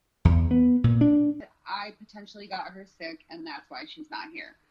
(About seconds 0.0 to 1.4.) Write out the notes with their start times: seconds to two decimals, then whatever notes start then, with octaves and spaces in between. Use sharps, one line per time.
0.25 E2
0.51 B3
0.84 A#2
1.01 D4